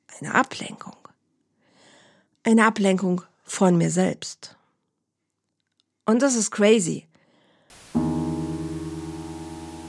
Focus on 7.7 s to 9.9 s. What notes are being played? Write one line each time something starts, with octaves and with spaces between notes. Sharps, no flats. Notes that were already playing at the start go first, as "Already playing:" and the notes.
E2 D#3